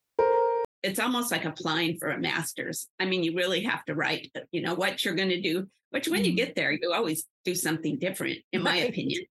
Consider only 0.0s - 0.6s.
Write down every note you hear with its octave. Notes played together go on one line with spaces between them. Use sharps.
A#4 C5